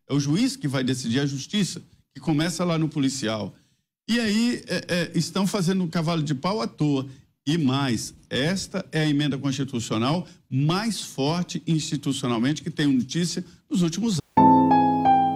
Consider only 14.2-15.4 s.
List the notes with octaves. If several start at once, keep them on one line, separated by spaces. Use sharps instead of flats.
G#2 E3 G#3 C4 E4 A5
G#5
G5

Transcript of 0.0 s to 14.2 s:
É o juiz que vai decidir, a justiça, que começa lá no policial. E aí é, estão fazendo um cavalo de pau à toa. E mais, esta é a emenda constitucional mais forte institucionalmente que tem notícia nos últimos